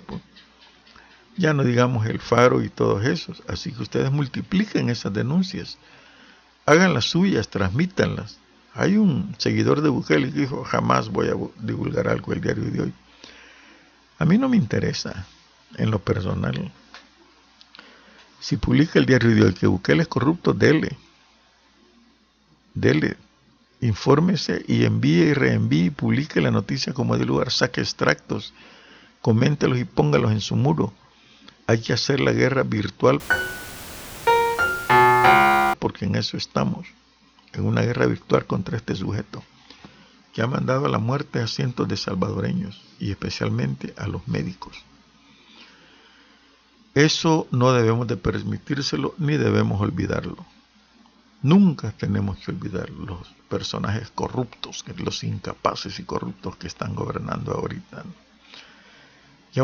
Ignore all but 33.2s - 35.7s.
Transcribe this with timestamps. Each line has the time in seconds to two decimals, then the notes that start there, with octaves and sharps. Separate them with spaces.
33.30 F#6
34.27 A#4
34.59 F6
34.90 B2
35.24 C#2